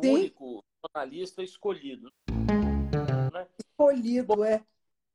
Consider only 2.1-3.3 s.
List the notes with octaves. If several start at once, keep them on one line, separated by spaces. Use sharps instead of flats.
A1
G#3
C#2
D3
C3